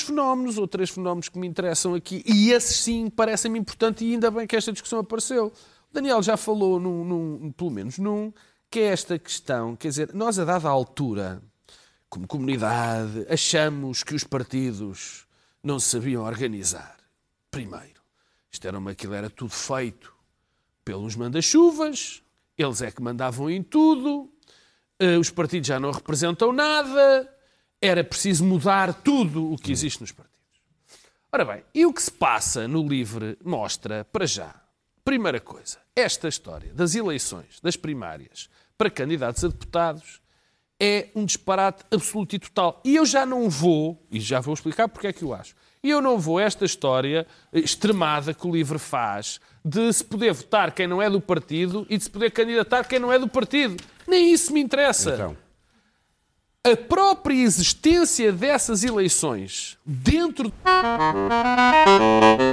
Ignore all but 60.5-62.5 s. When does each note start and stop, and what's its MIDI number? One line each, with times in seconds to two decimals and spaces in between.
60.66 60.80 66
60.83 60.97 58
60.98 61.10 51
61.12 61.26 43
61.30 61.40 58
61.43 61.53 59
61.57 61.70 59
61.72 61.83 63
61.86 61.94 55
61.98 62.17 45
62.21 62.33 45
62.38 62.51 48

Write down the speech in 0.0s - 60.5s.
fenómenos, ou três fenómenos que me interessam aqui, e esses sim parecem-me importantes, e ainda bem que esta discussão apareceu. O Daniel já falou, num, num- pelo menos num, que é esta questão, quer dizer, nós a dada altura, como comunidade, achamos que os partidos não sabiam organizar. Primeiro, isto era uma, aquilo era tudo feito pelos manda-chuvas, eles é que mandavam em tudo, eh, os partidos já não representam nada, era preciso mudar tudo o que existe nos partidos. Ora bem, e o que se passa no LIVRE mostra, para já, primeira coisa, esta história das eleições, das primárias, para candidatos a deputados, é um disparate absoluto e total. E eu já não vou, e já vou explicar porque é que eu acho, e eu não vou esta história extremada que o LIVRE faz de se poder votar quem não é do partido e de se poder candidatar quem não é do partido. Nem isso me interessa Então, a própria existência dessas eleições dentro